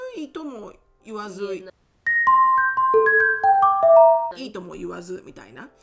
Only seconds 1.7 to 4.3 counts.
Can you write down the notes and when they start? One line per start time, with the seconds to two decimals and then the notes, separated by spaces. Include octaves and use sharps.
2.07 A#6
2.27 C6
2.58 G6
2.77 C6
2.94 A4
3.06 G#6
3.20 G6
3.44 G5
3.62 D6
3.83 E5
3.96 A#5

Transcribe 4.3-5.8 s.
いいとも言わずみたいな。